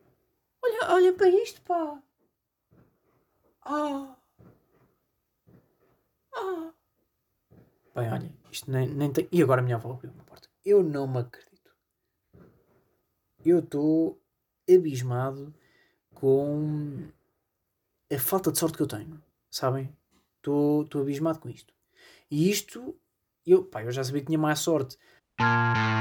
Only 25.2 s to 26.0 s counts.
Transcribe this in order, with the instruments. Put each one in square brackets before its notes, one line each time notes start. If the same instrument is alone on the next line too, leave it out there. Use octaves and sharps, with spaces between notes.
[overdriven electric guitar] A#2 [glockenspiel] A5 C6 F6 G#6
[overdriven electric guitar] A2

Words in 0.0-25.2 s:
Olha, olha para isto, pá! Ah! Ah! Bem, olha, isto nem, nem tem. E agora a minha avó abriu uma porta. Eu não me acredito. Eu estou abismado com a falta de sorte que eu tenho. Sabem? Estou abismado com isto. E isto, eu, pá, eu já sabia que tinha mais sorte